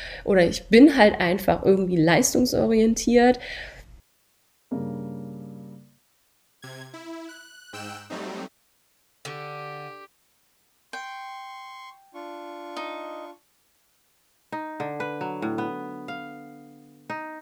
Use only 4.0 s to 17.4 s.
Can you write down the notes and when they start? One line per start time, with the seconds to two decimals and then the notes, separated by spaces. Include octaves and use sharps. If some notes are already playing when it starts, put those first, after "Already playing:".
4.71 G2 C#3 A#3
6.62 C3 G#6
6.94 E4
7.29 F#6
7.73 G#2 G5 E6 F#6 E7
8.10 F#3 G3 A3 C4 D#4
9.25 D3 G4
10.93 G5 C6 C#6
12.14 D4 F4 C#6
12.76 D#4
14.52 D#4
14.80 D3
15.00 B4
15.21 F#3
15.42 A2
15.58 B3
16.08 F5
17.10 D#4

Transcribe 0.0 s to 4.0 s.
oder ich bin halt einfach irgendwie leistungsorientiert.